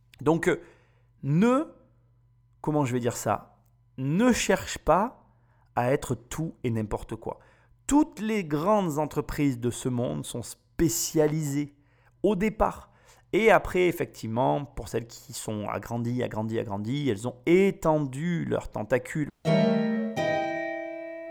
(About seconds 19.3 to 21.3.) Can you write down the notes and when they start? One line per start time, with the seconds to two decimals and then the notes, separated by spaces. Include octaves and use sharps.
19.45 G3 A3 A#4 C#5 D#5 E5
20.16 E4 D#5 G5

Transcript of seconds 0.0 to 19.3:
Donc, euh, ne, comment je vais dire ça, ne cherche pas à être tout et n'importe quoi. Toutes les grandes entreprises de ce monde sont spécialisées au départ. Et après, effectivement, pour celles qui sont agrandies, agrandies, agrandies, elles ont étendu leurs tentacules.